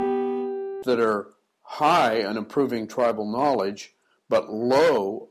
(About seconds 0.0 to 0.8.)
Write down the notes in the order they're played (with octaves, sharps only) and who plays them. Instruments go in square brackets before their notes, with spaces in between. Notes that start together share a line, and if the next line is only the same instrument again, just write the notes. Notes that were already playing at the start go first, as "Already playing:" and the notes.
Already playing: [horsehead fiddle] B3 [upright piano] G4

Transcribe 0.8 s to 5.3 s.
that are high on improving tribal knowledge but low